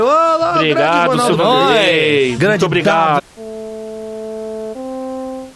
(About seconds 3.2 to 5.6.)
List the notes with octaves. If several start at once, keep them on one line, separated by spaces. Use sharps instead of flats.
A3
C4